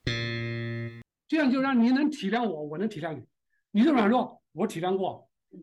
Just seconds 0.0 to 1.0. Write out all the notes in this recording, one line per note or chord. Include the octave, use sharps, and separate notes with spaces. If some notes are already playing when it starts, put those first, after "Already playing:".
A#2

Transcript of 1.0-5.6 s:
这样就让你能体谅我，我能体谅你。你的软弱，我体谅过。